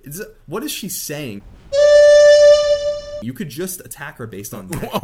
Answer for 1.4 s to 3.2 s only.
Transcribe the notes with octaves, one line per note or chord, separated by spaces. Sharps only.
C#5
D5